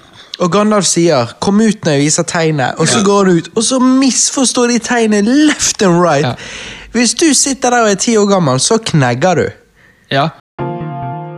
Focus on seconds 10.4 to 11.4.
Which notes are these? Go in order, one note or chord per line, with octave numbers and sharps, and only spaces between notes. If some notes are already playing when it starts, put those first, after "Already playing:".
C#3 F3 A#3 F4
D#3
D#3
C#3
C3
D#3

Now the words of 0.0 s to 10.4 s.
og Gandalf sier 'kom ut når jeg viser tegnet', og så går du ut, og så misforstår de tegnet left and right Ja. Hvis du sitter der og er ti år gammel, så knegger du. Ja.